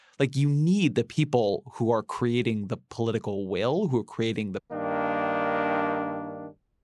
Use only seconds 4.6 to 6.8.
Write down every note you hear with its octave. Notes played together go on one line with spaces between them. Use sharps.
G2 D#3 A#3 D4